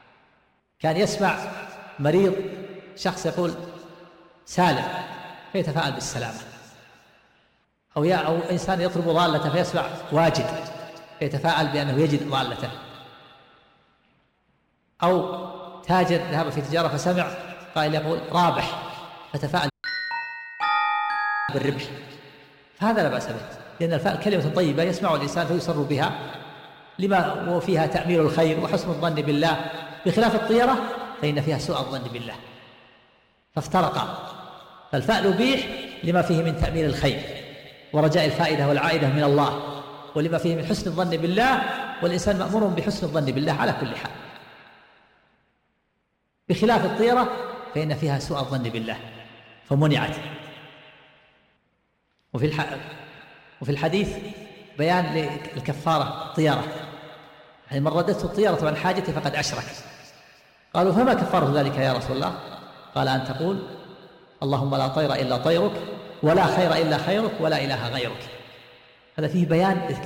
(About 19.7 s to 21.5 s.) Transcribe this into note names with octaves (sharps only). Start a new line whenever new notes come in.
F#6 A#6 B6
A#5
G#5 A5 D#6 F6 A6 A#6
G#6